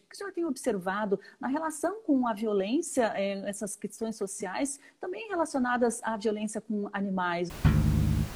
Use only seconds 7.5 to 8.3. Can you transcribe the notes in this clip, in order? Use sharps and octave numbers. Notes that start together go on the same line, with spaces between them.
G#1 D2 G#2